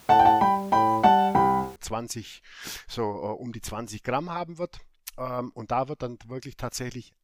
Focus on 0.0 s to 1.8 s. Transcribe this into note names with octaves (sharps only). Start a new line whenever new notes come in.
A2 F#5 A5
G5
F#5 A5
G3 G5 B5
A2 G5 B5
G3 F#5 A5
C2 G5 B5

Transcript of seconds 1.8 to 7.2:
20, so uh, um die 20 Gramm haben wird. Ähm, und da wird dann wirklich tatsächlich